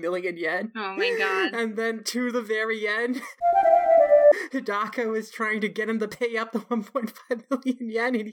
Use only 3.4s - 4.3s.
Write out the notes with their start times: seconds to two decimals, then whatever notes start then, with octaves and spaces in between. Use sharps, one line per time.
3.42 F5
3.54 G5
3.64 E5
3.71 F5
3.87 E5
3.99 D5
4.10 D5